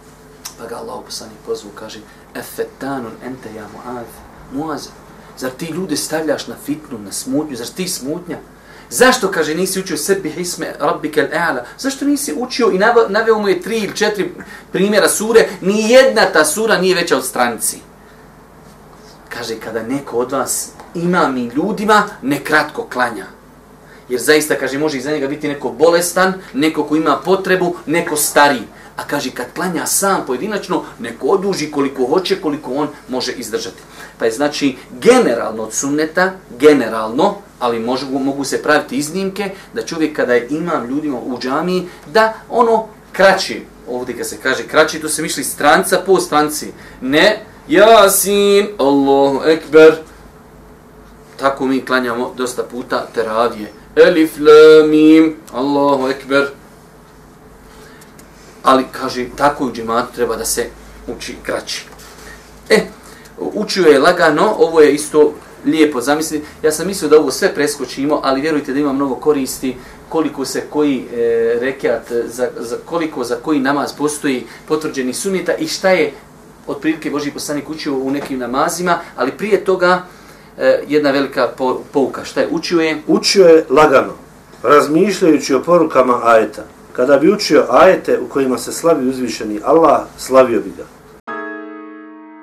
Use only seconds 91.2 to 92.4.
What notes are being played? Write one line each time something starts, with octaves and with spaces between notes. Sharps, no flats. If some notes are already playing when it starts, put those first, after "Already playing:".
A3 D#4 G#4 D#6 E6 G#6